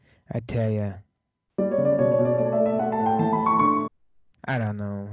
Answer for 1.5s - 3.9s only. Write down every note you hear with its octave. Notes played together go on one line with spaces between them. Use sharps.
G3 D5
C#5
C#3
D5
B2 C#5
C#5
B2
D5
A3 D5
E5
A3
E5
A3 F#5
A5
A2
G5
E3 A5
B5
A2
C#6
D3 C#6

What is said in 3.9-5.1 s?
I don't know.